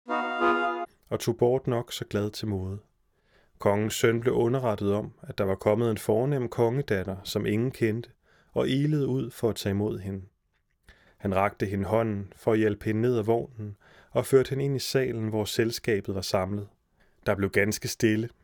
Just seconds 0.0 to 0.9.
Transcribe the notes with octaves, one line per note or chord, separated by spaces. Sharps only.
B3 D#4 F#4 F5
B3 F4 G#4